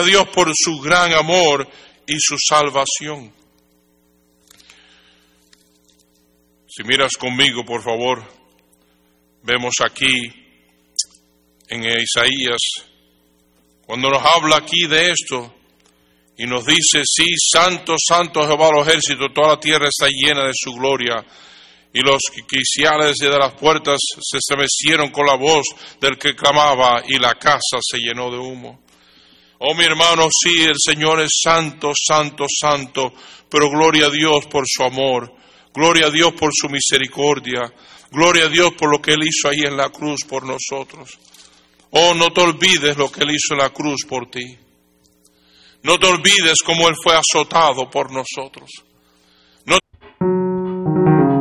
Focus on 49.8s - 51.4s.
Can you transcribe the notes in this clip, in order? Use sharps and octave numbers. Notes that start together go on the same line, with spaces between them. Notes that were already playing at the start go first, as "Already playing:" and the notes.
F#3
D#3
F#3
D#3
C#3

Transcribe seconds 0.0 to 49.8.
a Dios por su gran amor y su salvación. Si miras conmigo, por favor, vemos aquí en Isaías cuando nos habla aquí de esto y nos dice, sí, santo, santo Jehová los ejércitos, toda la tierra está llena de su gloria. Y los quiciales de las puertas se estremecieron con la voz del que clamaba y la casa se llenó de humo. Oh mi hermano, sí, el Señor es santo, santo, santo, pero gloria a Dios por su amor, gloria a Dios por su misericordia, gloria a Dios por lo que Él hizo ahí en la cruz por nosotros. Oh, no te olvides lo que Él hizo en la cruz por ti. No te olvides cómo Él fue azotado por nosotros. No